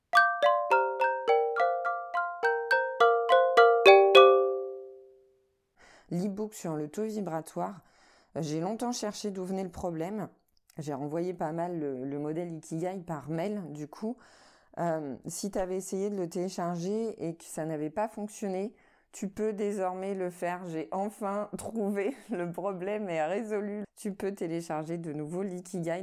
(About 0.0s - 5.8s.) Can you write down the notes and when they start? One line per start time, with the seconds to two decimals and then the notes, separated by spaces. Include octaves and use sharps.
0.13 F5 D6 G6
0.43 D5 F5 C6
0.70 G4 C5 A#5 F6
1.00 C5 A#5 G6
1.28 A#4 D5 G5
1.56 C5 F5 D6 F6
1.85 F5 D6 F6
2.14 F5 C6 F6
2.43 A#4 G5 A#5 G6
2.71 C5 A#5 G6
3.00 A#4 F5 D6 F6
3.29 C5 F5 C6
3.57 A#4 F5 D6 F6
3.86 G4 D5 G5
4.15 G4 C5 F5 D6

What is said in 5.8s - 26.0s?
l'e-book sur le taux vibratoire. J'ai longtemps cherché d'où venait le problème. J'ai renvoyé pas mal le, modèle Ikigai par mail, du coup. Euh, si tu avais essayé de le télécharger et que ça n'avait pas fonctionné, tu peux désormais le faire. J'ai enfin trouvé le problème est résolu. Tu peux télécharger de nouveau l'Ikigai.